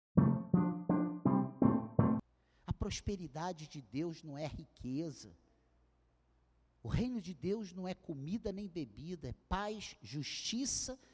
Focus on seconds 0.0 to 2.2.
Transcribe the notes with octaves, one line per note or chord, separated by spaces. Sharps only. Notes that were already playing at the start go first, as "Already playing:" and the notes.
C3 F3 A3
F3 D4
F3 D4
C3 G3 C4
A2 A3 C4
A2 A3 C4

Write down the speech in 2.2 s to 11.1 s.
A prosperidade de Deus não é riqueza. O reino de Deus não é comida nem bebida, é paz, justiça